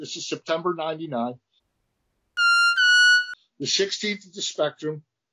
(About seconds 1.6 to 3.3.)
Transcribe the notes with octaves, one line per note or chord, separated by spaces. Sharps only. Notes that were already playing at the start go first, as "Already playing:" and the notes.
F6
F#6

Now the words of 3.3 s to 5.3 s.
The 16th at the Spectrum,